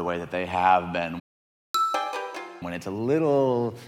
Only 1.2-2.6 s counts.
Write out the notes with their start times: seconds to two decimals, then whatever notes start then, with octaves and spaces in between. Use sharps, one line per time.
1.74 E6
1.94 G#4 D5 G5
2.13 G4 A#4 B4
2.34 F#3 F4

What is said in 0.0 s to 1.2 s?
way that they have been